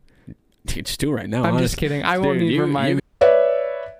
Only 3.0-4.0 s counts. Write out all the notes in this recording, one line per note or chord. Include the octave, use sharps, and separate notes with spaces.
B4 C#5 D5 E5